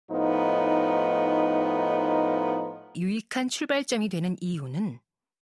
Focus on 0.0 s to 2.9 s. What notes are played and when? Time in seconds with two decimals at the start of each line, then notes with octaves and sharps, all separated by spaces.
0.11 A2 F3 B3 D#4